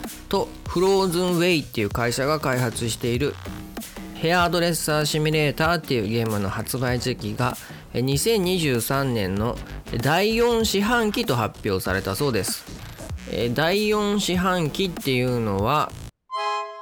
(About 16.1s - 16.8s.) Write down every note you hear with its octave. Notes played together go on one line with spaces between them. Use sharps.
G#4 E5 C6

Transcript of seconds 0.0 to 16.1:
とフローズンウェイっていう会社が開発しているヘアドレッサーシミュレーターっていうゲームの発売時期が 2023年の 第4四半期と発表されたそうです。第4四半期っていうのは